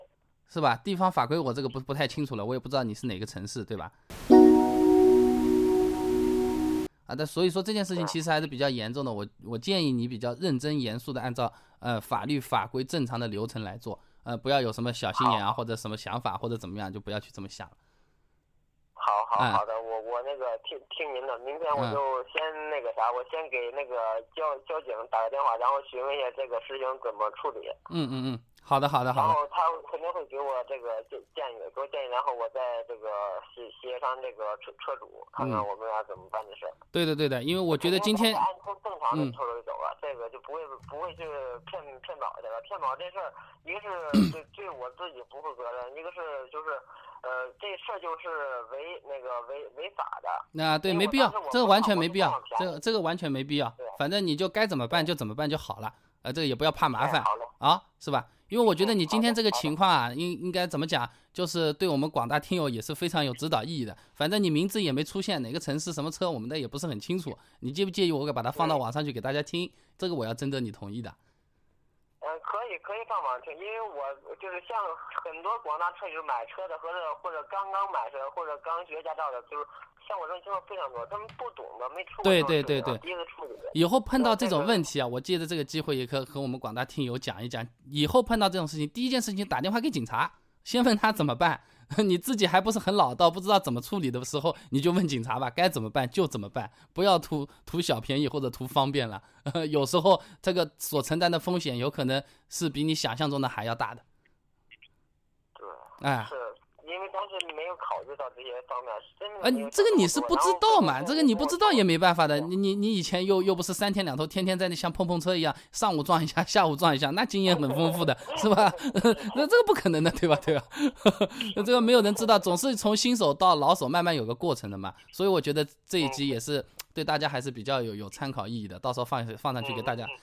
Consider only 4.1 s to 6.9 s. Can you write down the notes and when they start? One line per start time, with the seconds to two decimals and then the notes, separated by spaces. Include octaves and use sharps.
4.30 B3 D#4 F#4 F#5 A#5